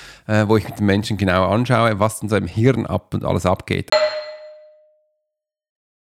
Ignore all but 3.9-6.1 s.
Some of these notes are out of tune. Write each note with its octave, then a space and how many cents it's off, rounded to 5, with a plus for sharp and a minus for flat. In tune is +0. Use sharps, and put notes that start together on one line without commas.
D#5 -30